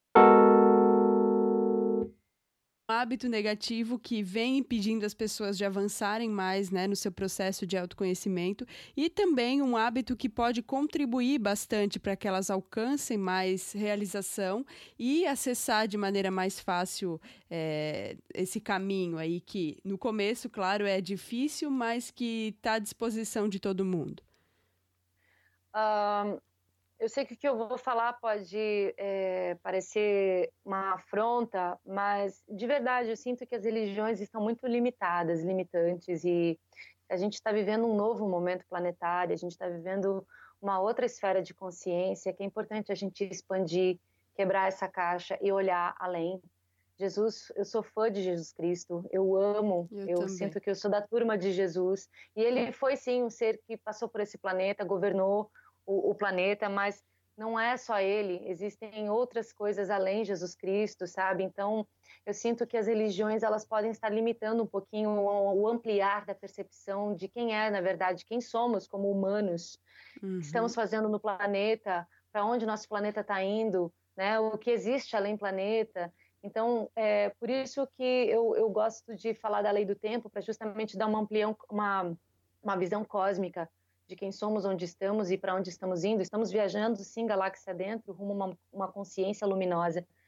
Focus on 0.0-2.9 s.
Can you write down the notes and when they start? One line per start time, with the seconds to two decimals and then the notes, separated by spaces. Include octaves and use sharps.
0.15 G#3 B3 F#4 A4 A#4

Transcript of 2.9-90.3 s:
hábito negativo que vem impedindo as pessoas de avançarem mais, né, no seu processo de autoconhecimento e também um hábito que pode contribuir bastante para que elas alcancem mais realização e acessar de maneira mais fácil é, esse caminho aí que no começo, claro, é difícil, mas que está à disposição de todo mundo eu sei que o que eu vou falar pode é, parecer uma afronta, mas de verdade eu sinto que as religiões estão muito limitadas, limitantes, e a gente está vivendo um novo momento planetário, a gente está vivendo uma outra esfera de consciência que é importante a gente expandir, quebrar essa caixa e olhar além. Jesus, eu sou fã de Jesus Cristo, eu amo, eu, eu sinto que eu sou da turma de Jesus. E ele foi sim um ser que passou por esse planeta, governou o, o planeta, mas não é só ele, existem outras coisas além de Jesus Cristo, sabe? Então, eu sinto que as religiões elas podem estar limitando um pouquinho o, ampliar da percepção de quem é, na verdade, quem somos como humanos, uhum. o que estamos fazendo no planeta, para onde nosso planeta está indo, né? O que existe além do planeta. Então, é por isso que eu, eu gosto de falar da lei do tempo, para justamente dar uma amplião, uma, uma visão cósmica de quem somos, onde estamos e para onde estamos indo. Estamos viajando, sim, galáxia dentro, rumo a uma, uma consciência luminosa.